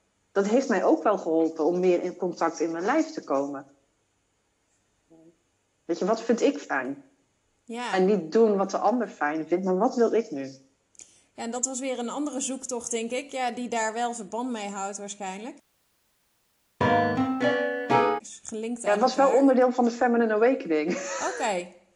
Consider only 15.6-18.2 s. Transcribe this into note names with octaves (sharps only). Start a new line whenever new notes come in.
D#2 G#2 A#3 B3 B5
C4
B3 C#4 D5
A#3 D#4 G#4 A4 B4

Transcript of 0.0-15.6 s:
dat heeft mij ook wel geholpen om meer in contact in mijn lijf te komen. Weet je, wat vind ik fijn? Ja. En niet doen wat de ander fijn vindt, maar wat wil ik nu? Ja, en dat was weer een andere zoektocht, denk ik. Ja, die daar wel verband mee houdt waarschijnlijk.